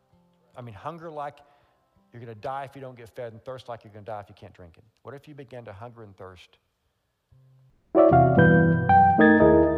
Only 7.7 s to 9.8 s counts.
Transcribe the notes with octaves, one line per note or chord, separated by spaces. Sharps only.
E4 F#4 C#5 D5 E5
E2 C3 F#4 F5
G2 B2 E3 B4 G6
F#2 G5
A3 D#4 A#4 D#5 G#6 A6
D#2 E4 G#4 A#4 D#5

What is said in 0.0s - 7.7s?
I mean, hunger like you're going to die if you don't get fed, and thirst like you're going to die if you can't drink it. What if you began to hunger and thirst